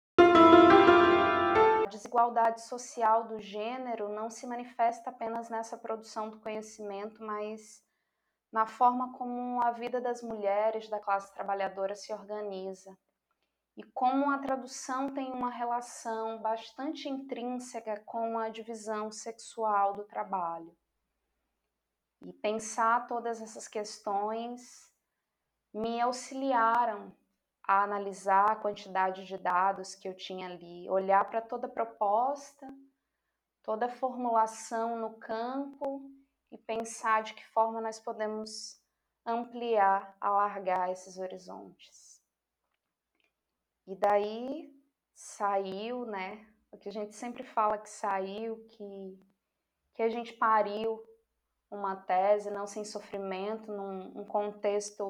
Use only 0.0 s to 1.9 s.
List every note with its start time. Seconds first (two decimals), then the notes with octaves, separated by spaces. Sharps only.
0.18 F4
0.35 E4
0.52 F4
0.70 G4
0.87 F4
1.55 A4